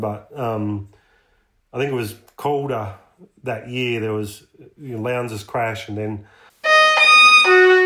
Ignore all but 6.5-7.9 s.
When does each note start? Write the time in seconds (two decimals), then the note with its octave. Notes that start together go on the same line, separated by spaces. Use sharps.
6.66 D#5
7.00 D#6
7.47 F#4